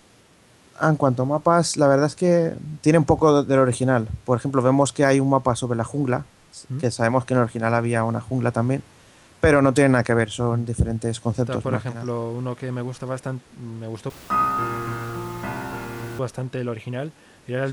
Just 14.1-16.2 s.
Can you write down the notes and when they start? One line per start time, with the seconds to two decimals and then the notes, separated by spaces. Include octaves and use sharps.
14.30 C2 D#6
14.58 A#2
14.87 A#2
15.15 F3
15.43 C2
15.72 A#2
16.00 A#2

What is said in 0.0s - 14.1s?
Ah, En cuanto a mapas, la verdad es que tiene un poco de- del original. Por ejemplo, vemos que hay un mapa sobre la jungla, ¿Mm? que sabemos que en el original había una jungla también, pero no tiene nada que ver, son diferentes conceptos. Está, por nada. ejemplo, uno que me gusta bastante, me gustó